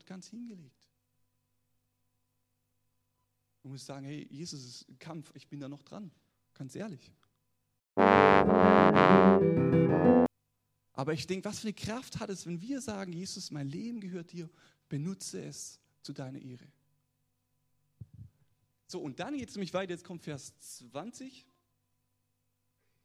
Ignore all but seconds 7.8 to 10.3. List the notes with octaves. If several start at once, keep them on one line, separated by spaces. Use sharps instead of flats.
G2 A3
C#3
D2
F#2 G#3
G#3
D#3
F#2 C3
G3
G3
E3
C3
E3
F2 D#3
B3